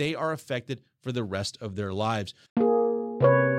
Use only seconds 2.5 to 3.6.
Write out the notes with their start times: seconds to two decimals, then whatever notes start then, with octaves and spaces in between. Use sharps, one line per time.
2.57 A#3 G#4
3.20 C3 B4 C#5